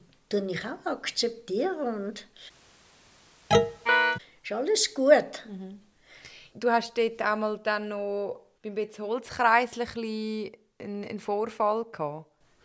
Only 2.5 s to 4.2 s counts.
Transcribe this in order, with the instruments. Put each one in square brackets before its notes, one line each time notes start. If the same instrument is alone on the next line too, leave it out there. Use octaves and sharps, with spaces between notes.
[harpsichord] A#4 E5 G#5
[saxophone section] A#3 E4 B4